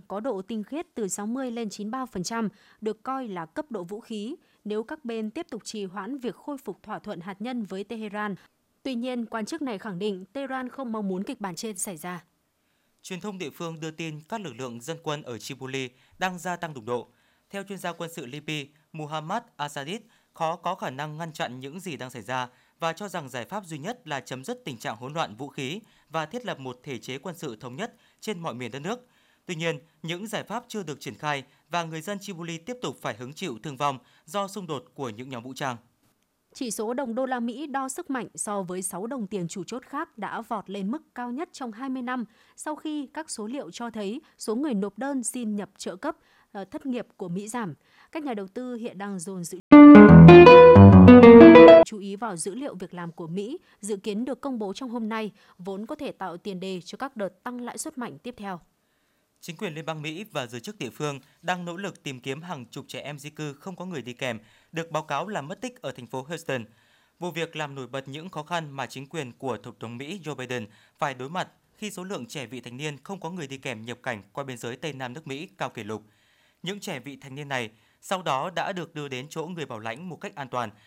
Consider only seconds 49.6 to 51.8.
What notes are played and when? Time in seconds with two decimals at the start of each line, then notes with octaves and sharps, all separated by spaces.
49.72 D4
49.95 G#3
50.09 E2
50.28 F4
50.46 B4
50.75 G2
50.92 F#2
51.08 B3
51.23 A#3
51.41 E4
51.55 B4
51.68 E5